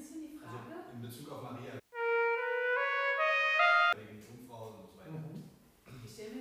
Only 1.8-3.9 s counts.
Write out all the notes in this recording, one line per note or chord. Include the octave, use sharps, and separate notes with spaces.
A#4
B4
C#5
D#5
F5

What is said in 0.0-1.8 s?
bisschen die Frage, Also in Bezug auf Maria